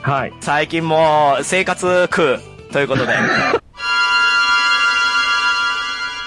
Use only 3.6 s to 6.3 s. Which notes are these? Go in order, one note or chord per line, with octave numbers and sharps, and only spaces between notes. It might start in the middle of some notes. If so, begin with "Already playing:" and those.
B5 D6 F6 F#6 G#6 C7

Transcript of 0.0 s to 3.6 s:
はい。最近も生活苦ということで。